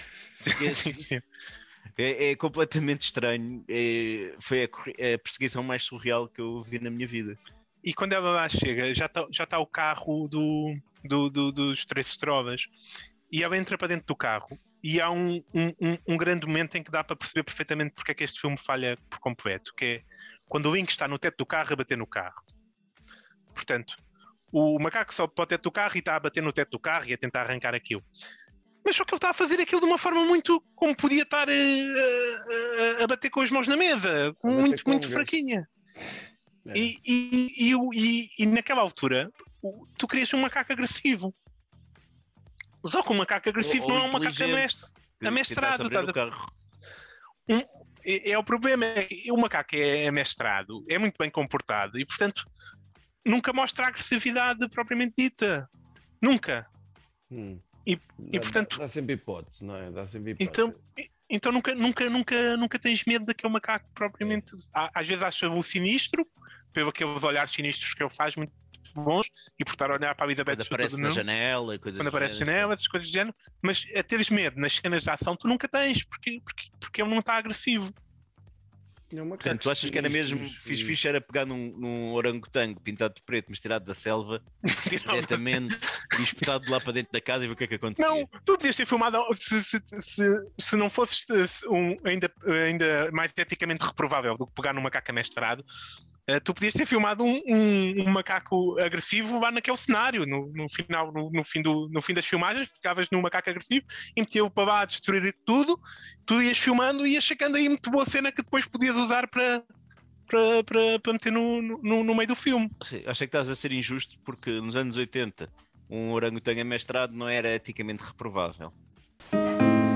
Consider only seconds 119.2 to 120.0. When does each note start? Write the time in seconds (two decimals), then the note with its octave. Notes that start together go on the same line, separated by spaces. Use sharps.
119.33 G#3 D#4
119.60 A2 C4